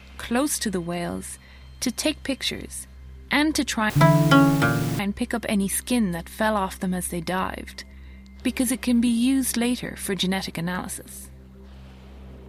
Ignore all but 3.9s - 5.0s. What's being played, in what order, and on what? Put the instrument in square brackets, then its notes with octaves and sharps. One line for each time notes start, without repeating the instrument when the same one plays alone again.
[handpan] D3
[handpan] E3 [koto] E4
[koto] C#4
A#2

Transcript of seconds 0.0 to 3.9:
close to the whales, to take pictures, and to try